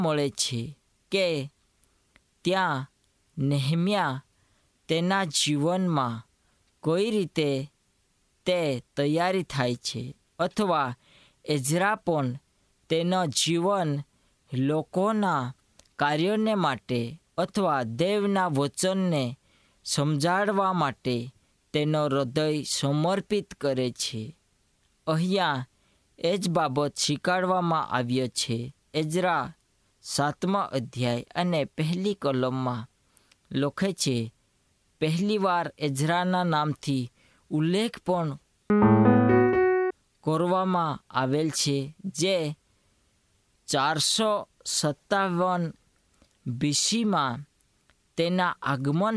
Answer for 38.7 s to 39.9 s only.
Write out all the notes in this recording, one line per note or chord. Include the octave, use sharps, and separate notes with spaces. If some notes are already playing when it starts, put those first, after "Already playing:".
Already playing: G#3
A2
B3
F#4
F#4